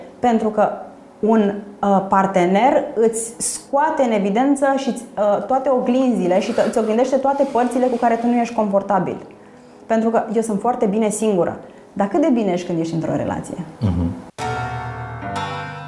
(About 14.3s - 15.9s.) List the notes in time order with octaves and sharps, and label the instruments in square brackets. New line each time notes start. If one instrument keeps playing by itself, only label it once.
[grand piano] D#1 A4 C#7 [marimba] B2 B3 [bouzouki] A3 F#4 A#4
[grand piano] G2 B3 [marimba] D3 G3 F5
[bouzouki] C4 A#4 B4 [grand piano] A5 C#6 E6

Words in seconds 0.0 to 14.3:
Pentru că un uh, partener îți scoate în evidență și uh, toate oglinzile și îți oglindește toate părțile cu care tu nu ești confortabil. Pentru că eu sunt foarte bine singură. Dar cât de bine ești când ești într-o relație?